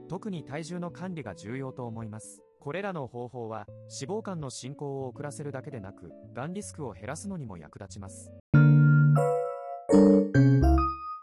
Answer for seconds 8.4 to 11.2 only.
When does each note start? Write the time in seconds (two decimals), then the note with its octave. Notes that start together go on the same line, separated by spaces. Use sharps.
8.54 D3 A#3 F6
9.16 B4 C#5 F5 E6
9.89 G3 D4 A4 A#4 C#5
10.34 C3 C#4 G#4 G6
10.61 C#2 E4 F5
10.78 D#6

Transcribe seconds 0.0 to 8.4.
特に体重の管理が重要と思います。これらの方法は脂肪肝の進行を遅らせるだけでなく、がんリスクを減らすのにも役立ちます。